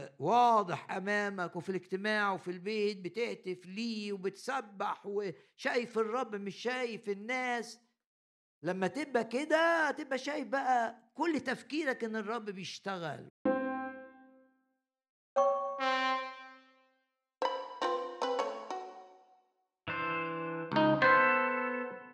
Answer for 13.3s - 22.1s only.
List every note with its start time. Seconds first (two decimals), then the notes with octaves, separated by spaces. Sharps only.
13.45 C4
15.36 C#5 G5 C#6
15.79 C4
17.42 C5 B5
17.82 C4 F4 B4
18.22 C4 B4
18.39 A3 C#5
18.70 F#4
19.88 E3 D4 C5
20.72 C#2 D#4
21.02 B3 A4 B4 C5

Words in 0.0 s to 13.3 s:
واضح أمامك وفي الاجتماع وفي البيت بتهتف ليه وبتسبح وشايف الرب مش شايف الناس. لما تبقى كده تبقى شايف بقى كل تفكيرك إن الرب بيشتغل